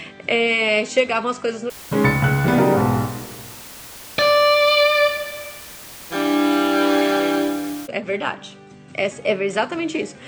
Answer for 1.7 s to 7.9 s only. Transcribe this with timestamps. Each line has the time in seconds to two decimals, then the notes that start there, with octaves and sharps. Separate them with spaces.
1.91 D#3 G#3 C#4
2.04 C#2 B5 A6 C#7
2.22 C#2 F#6
2.44 E3 G3 A#3 B3
2.57 C#3 F#3 G3 D#4 G4 A#4
2.74 B1 G#2
4.19 D5
6.12 E3 G3 D4 F5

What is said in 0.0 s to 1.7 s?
é, chegavam as coisas. No...